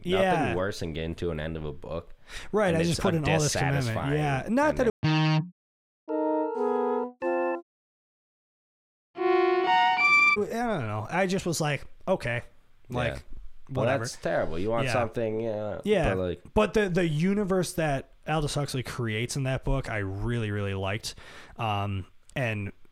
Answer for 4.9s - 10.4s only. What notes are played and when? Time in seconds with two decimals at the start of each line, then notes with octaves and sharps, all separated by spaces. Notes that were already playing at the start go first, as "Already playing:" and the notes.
5.04 D#3
6.09 D#4 A4 A#4
6.56 B3 G#4
7.22 C4 F4 C5 A5
9.18 F4 F#4
9.67 F#5 A#5
9.99 D6 D7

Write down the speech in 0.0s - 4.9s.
Yeah. Nothing worse than getting to an end of a book. right, I just put in all this commitment. Yeah, not that it.